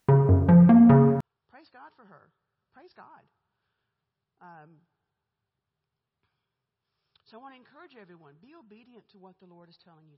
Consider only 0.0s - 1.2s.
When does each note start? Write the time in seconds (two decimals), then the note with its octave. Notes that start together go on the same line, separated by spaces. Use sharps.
0.09 C#3
0.29 F#2
0.49 F3
0.69 A#3
0.89 C#3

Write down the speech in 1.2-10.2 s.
Praise God for her. Praise God. Um, so I want to encourage everyone be obedient to what the Lord is telling you